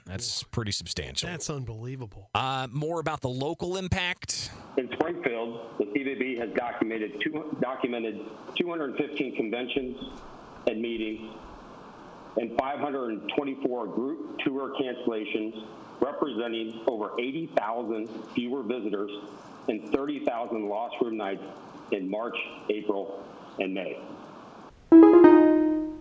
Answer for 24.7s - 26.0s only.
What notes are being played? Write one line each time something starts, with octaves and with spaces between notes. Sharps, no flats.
E4
G#4
F4
D#4